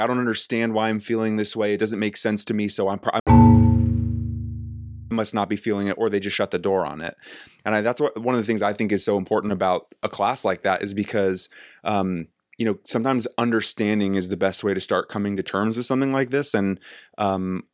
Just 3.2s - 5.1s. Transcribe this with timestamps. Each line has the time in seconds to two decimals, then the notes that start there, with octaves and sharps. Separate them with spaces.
3.27 D#2 G#2 C3 A#3 A5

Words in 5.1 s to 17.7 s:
must not be feeling it or they just shut the door on it. And I, that's what one of the things I think is so important about a class like that is because um you know sometimes understanding is the best way to start coming to terms with something like this. And um